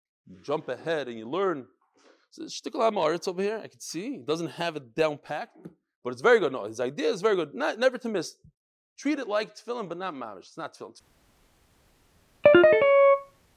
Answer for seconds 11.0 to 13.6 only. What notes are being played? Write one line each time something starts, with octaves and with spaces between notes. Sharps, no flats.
D5
F4
D#5
A4
C#5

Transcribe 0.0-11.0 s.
You jump ahead and you learn. So Shtikal it's over here, I can see. He doesn't have it down packed. But it's very good. No, his idea is very good. Not, never to miss. Treat it like tefillin, but not mamish. It's not tefillin.